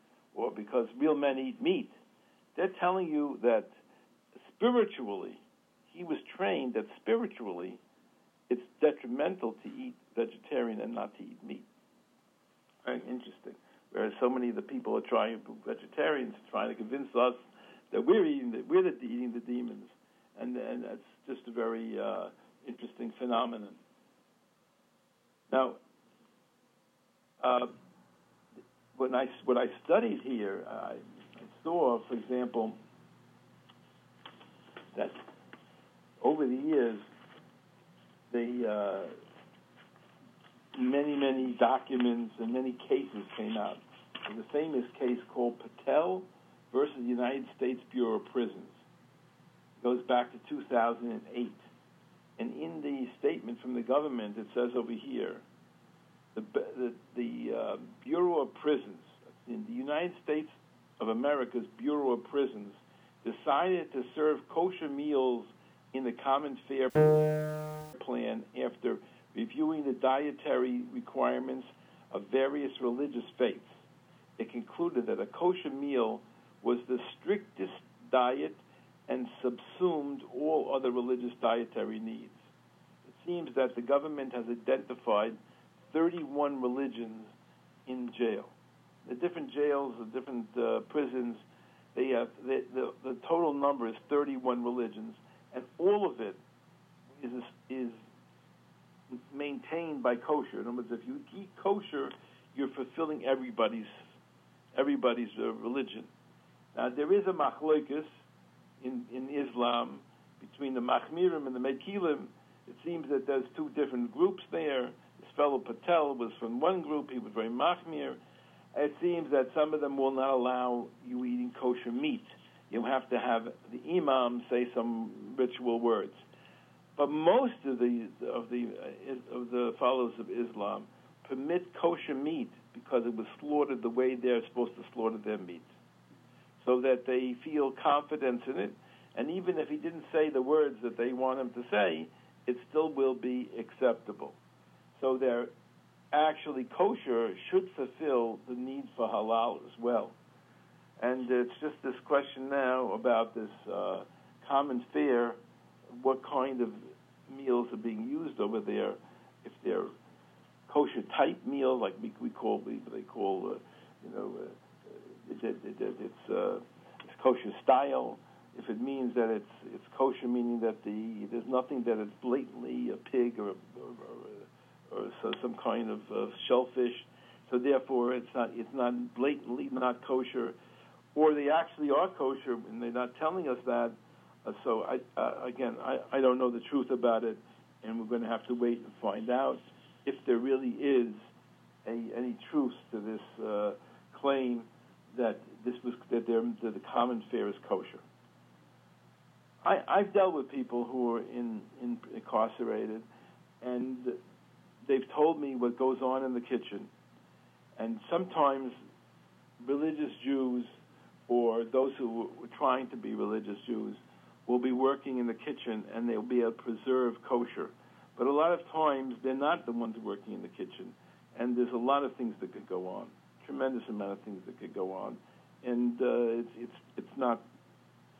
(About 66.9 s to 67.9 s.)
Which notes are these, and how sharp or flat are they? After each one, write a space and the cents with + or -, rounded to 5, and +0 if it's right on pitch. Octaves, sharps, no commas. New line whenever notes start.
D#3 -30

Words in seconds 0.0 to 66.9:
or because real men eat meat. They're telling you that spiritually, he was trained that spiritually it's detrimental to eat vegetarian and not to eat meat. Very interesting. Whereas so many of the people are trying, vegetarians, trying to convince us that we're eating the, we're the, eating the demons, and and that's just a very uh, interesting phenomenon. Now, uh, when I when I studied here, I, I saw, for example, that over the years, they uh, many, many documents and many cases came out. There's a famous case called Patel versus the United States Bureau of Prisons. It goes back to 2008. And in the statement from the government, it says over here, the, the, the uh, Bureau of Prisons, in the United States of America's Bureau of Prisons, decided to serve kosher meals in the common fare